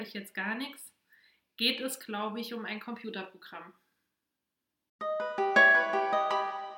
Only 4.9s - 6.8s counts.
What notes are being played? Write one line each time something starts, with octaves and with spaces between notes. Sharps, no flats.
D#5
B4
G4
E4 C#5 C#6
B4
G4
D#5
G4 B5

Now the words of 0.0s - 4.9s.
ich jetzt gar nichts, geht es, glaube ich, um ein Computerprogramm.